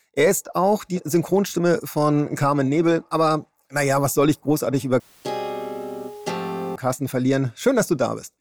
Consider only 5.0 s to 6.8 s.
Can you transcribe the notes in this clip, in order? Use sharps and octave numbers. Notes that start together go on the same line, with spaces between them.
B2 G3 C4 G#4
G#2 F3 A3 C4 G4